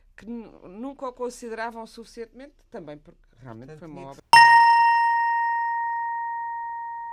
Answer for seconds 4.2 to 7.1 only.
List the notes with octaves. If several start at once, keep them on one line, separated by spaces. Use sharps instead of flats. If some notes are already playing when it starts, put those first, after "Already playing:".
A#5 A#6